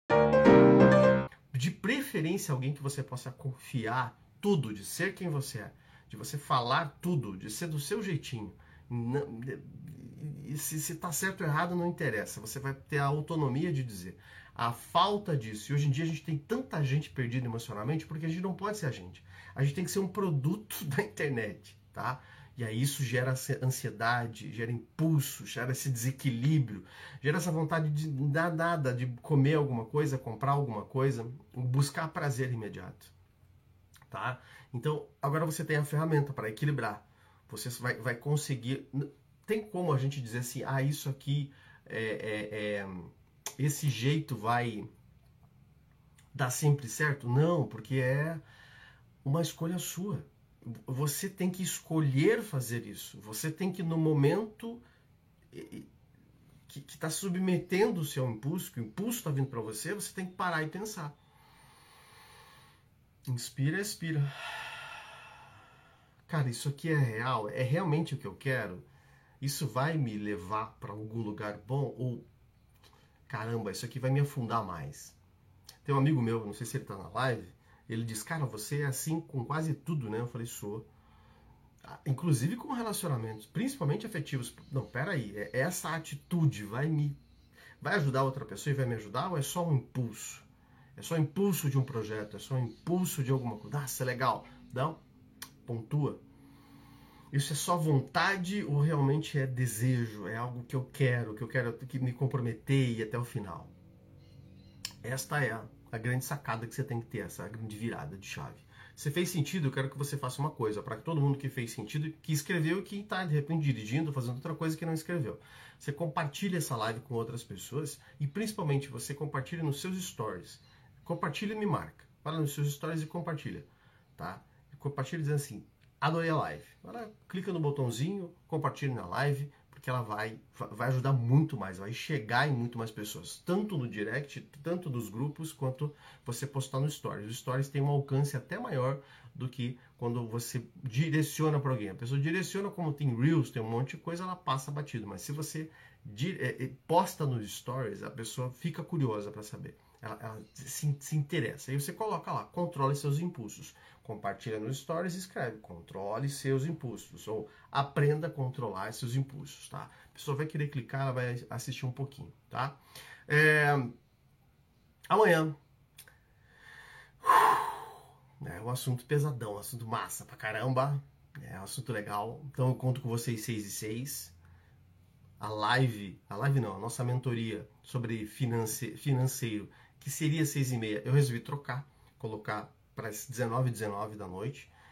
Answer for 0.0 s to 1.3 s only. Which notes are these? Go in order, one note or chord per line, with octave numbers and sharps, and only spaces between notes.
D2 A#4 D5
C5
C3 D#3 G3 A#3 A#4
C2 C5
D5
C5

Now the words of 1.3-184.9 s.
de preferência, alguém que você possa confiar tudo, de ser quem você é, de você falar tudo, de ser do seu jeitinho. Não, se está certo ou errado não interessa. Você vai ter a autonomia de dizer a falta disso. E hoje em dia a gente tem tanta gente perdida emocionalmente porque a gente não pode ser a gente. A gente tem que ser um produto da internet, tá? E aí isso gera ansiedade, gera impulso, gera esse desequilíbrio, gera essa vontade de dar nada, de comer alguma coisa, comprar alguma coisa, buscar prazer imediato, tá? Então agora você tem a ferramenta para equilibrar. Você vai, vai conseguir. Tem como a gente dizer assim, ah, isso aqui é, é, é esse jeito vai dar sempre certo? Não, porque é uma escolha sua. Você tem que escolher fazer isso. Você tem que, no momento que está submetendo o seu impulso, que o impulso está vindo para você, você tem que parar e pensar. Inspira, expira. Cara, isso aqui é real? É realmente o que eu quero? Isso vai me levar para algum lugar bom? Ou caramba, isso aqui vai me afundar mais. Tem um amigo meu, não sei se ele está na live, ele diz, cara, você é assim com quase tudo, né? Eu falei, sou. Ah, inclusive com relacionamentos, principalmente afetivos. Não, peraí, é, essa atitude vai me. Vai ajudar outra pessoa e vai me ajudar ou é só um impulso? É só impulso de um projeto, é só um impulso de alguma coisa. Nossa, é legal. Não, pontua. Isso é só vontade ou realmente é desejo? É algo que eu quero, que eu quero que me comprometer e até o final? Esta é a, grande sacada que você tem que ter, essa grande virada de chave. Se fez sentido, eu quero que você faça uma coisa, para todo mundo que fez sentido, que escreveu e que está de repente dirigindo, fazendo outra coisa que não escreveu. Você compartilha essa live com outras pessoas e principalmente você compartilha nos seus stories. Compartilha e me marca. Fala nos seus stories e compartilha, tá? Compartilha dizendo assim: adorei a live. Agora clica no botãozinho, compartilhe na live, porque ela vai, vai ajudar muito mais, vai chegar em muito mais pessoas, tanto no direct, tanto nos grupos, quanto você postar no Stories. Os Stories têm um alcance até maior do que quando você direciona para alguém. A pessoa direciona como tem Reels, tem um monte de coisa, ela passa batido, mas se você é, é, posta nos Stories, a pessoa fica curiosa para saber. Ela, ela se, se, interessa. Aí você coloca lá, controle seus impulsos. Compartilha nos stories e escreve, controle seus impulsos. Ou aprenda a controlar seus impulsos, tá? A pessoa vai querer clicar, ela vai assistir um pouquinho, tá? É... Amanhã. É um assunto pesadão, um assunto massa pra caramba. É um assunto legal. Então eu conto com vocês 6 e 6 a live, a live não, a nossa mentoria sobre finance, financeiro que seria seis e meia, eu resolvi trocar, colocar para as 19 19 da noite.